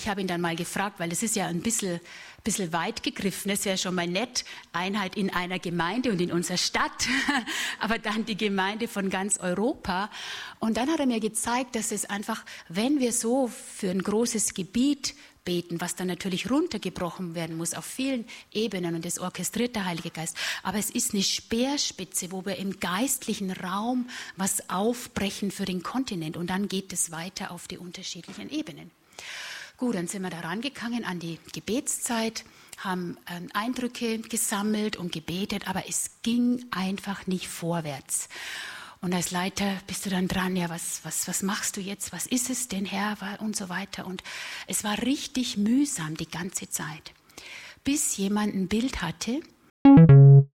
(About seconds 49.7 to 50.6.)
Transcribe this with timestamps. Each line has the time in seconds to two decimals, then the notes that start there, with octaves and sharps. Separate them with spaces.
49.85 C#4
49.97 E3
50.09 C#3